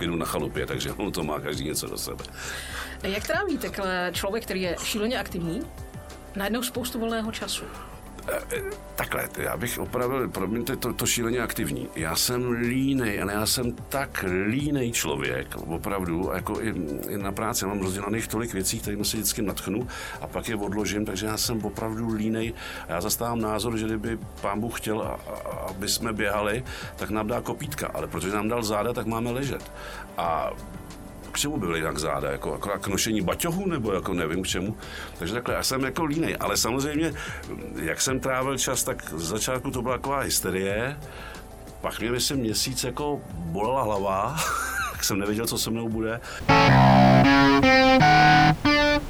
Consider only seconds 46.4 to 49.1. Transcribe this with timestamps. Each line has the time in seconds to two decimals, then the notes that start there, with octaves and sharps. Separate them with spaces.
46.49 C#4 A4
46.67 C2
47.24 C#3
47.63 C4
48.00 D#3 F#5
48.65 D4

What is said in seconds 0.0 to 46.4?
klidu na chalupě, takže on to má každý něco do sebe. Jak tráví takhle člověk, který je šíleně aktivní, najednou spoustu volného času? Takhle, já bych opravil, promiňte, to, to šíleně aktivní. Já jsem línej, ale já jsem tak línej člověk, opravdu, jako i, i na práci. Já mám rozdělaných tolik věcí, kterými se vždycky natchnu a pak je odložím, takže já jsem opravdu línej. A já zastávám názor, že kdyby pán Bůh chtěl, aby jsme běhali, tak nám dá kopítka, ale protože nám dal záda, tak máme ležet. A k čemu by byly jinak záda, jako akorát k nošení baťohu, nebo jako nevím k čemu. Takže takhle, já jsem jako línej, ale samozřejmě, jak jsem trávil čas, tak z začátku to byla taková hysterie, pak mě myslím měsíc jako bolela hlava, tak jsem nevěděl, co se mnou bude.